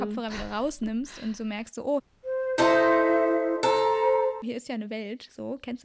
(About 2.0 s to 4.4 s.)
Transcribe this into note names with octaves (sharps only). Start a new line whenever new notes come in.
C5
D#4 E4 A4 C5 E5
A4 C5 A#5